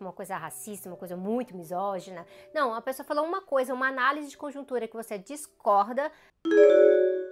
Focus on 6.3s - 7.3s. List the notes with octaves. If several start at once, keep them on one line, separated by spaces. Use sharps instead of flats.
E4
G#4
D5
C#5
F#4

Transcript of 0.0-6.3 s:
uma coisa racista, uma coisa muito misógina. Não, a pessoa falou uma coisa, uma análise de conjuntura que você discorda